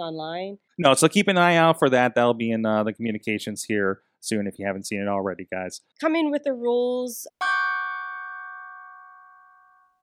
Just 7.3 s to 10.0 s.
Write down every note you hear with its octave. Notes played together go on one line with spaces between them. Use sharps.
F#5 C#6 D6 F#6 G6